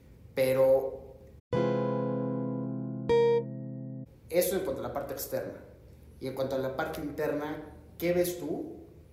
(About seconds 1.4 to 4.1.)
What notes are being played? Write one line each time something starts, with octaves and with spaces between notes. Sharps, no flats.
C3 E3 G#3 C4 F4 B4
A#4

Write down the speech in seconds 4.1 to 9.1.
eso en cuanto a la parte externa. Y en cuanto a la parte interna, ¿qué ves tú